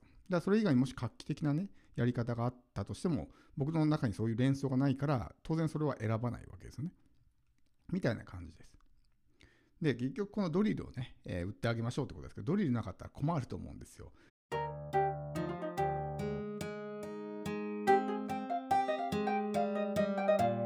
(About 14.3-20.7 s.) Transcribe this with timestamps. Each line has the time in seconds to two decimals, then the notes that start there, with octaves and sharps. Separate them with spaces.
14.52 D2 A#4
14.93 D2 G4
15.35 F3 D#4
15.49 F4
15.62 D#4
15.77 D2 G4
16.19 G#3
16.61 G#3
17.03 D#4
17.46 G#3
17.87 C4 G4
18.08 G#4
18.28 C4 G5
18.50 F5
18.71 G4 G5
18.88 D#5
18.98 F5
19.12 G#3
19.27 G5
19.54 G3 F5
19.75 D#5
19.96 G3 D#5
20.17 G5
20.28 D#5
20.39 A#2 F5